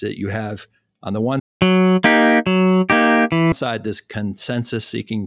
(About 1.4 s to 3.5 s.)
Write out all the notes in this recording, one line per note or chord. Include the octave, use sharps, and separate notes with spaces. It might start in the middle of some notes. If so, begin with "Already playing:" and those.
F#3
A#3 D#4 G4
F#3
A#3 D#4 G4
E3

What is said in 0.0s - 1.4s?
that you have on the one